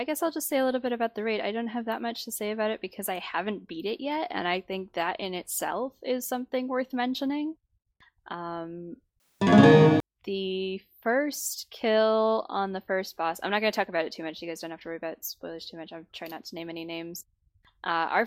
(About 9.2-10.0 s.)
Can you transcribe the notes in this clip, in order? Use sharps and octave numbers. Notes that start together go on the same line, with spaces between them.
G3
F2
G#3
C#3
D#3